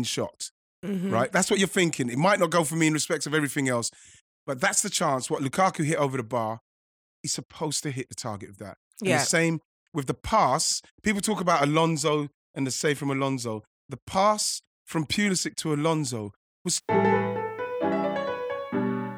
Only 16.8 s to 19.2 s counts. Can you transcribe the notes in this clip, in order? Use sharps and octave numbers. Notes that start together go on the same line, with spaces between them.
A2 E3 G3 A4
A4
B4
A4
B4
E3 G3 C#4 E4 D5
E5
D5
C#5
B4
C#5
B2 G3 D4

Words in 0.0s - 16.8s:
shot. Mhm. Right? That's what you're thinking. It might not go for me in respect of everything else, but that's the chance. What Lukaku hit over the bar, he's supposed to hit the target of that. And Yeah. the same with the pass. People talk about Alonso and the save from Alonso. The pass from Pulisic to Alonso was